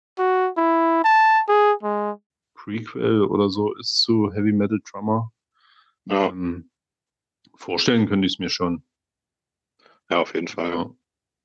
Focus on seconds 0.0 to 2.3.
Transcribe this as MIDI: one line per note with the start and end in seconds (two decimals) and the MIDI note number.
0.19 0.50 66
0.57 1.01 64
1.04 1.43 81
1.49 1.72 68
1.83 2.11 56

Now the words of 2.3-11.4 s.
Prequel oder so ist zu Heavy Metal Drummer. Ja. Ähm, vorstellen könnte ich es mir schon. Ja, auf jeden Fall. Ja.